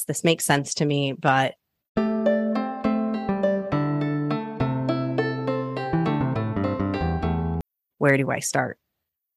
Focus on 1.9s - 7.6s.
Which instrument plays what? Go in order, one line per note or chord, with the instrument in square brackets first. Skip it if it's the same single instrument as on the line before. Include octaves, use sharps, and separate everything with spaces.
[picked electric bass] A3 [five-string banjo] G4
[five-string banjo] D5
C4
[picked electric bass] A3 [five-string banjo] C4
[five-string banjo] G4
[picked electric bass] G3
[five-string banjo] D5
[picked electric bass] D3 [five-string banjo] E4
[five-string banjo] A4
A3
[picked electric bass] C3 [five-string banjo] A3
[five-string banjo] E4
A4
C4
G4
[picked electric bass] E3
[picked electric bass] D3 [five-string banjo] A3
[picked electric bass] C3
[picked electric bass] A2 [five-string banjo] A3
[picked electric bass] G2
[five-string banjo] C4
[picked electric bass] G2
[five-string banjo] G4
[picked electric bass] E2
[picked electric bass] E2 [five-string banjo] A3